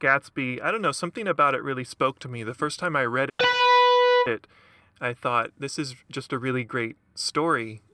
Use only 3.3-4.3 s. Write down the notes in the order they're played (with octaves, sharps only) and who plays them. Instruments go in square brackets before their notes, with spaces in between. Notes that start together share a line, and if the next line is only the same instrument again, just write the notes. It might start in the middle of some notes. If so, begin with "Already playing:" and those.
[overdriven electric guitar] B4 B5